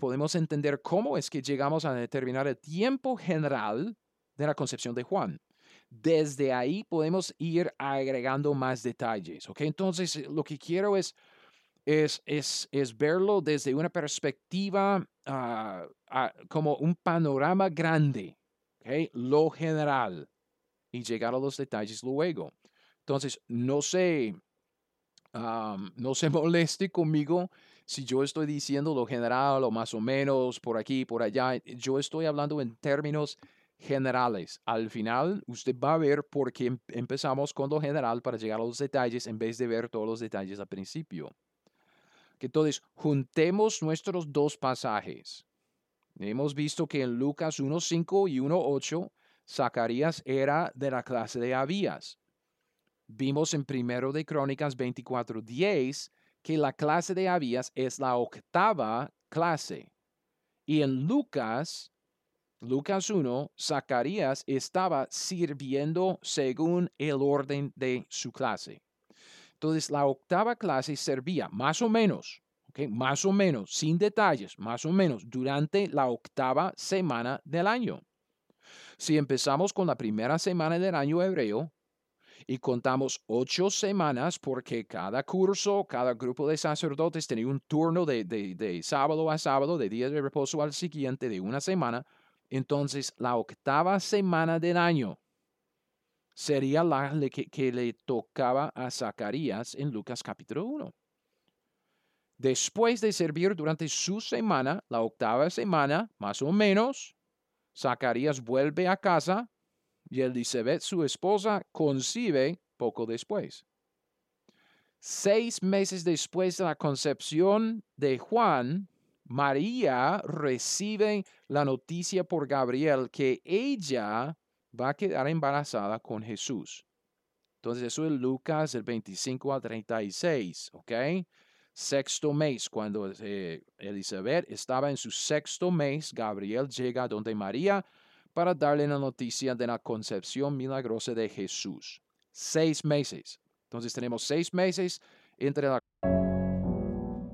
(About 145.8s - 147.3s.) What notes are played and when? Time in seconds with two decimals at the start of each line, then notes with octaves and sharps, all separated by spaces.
146.03 F#1 F#2 C#3 C#5 E5
146.63 A#1 A#2 G3 B3